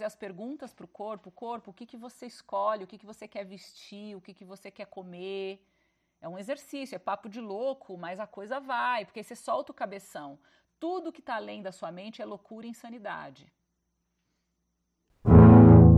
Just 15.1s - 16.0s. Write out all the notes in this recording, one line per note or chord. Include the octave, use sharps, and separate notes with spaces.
E2 A2